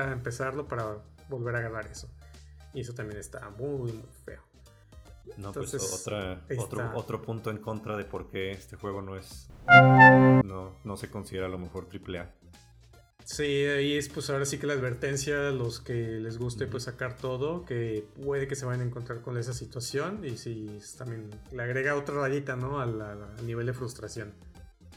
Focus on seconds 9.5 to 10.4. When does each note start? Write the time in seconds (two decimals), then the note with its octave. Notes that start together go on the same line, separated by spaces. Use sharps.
9.70 C3 G3 C4 F5
9.99 A5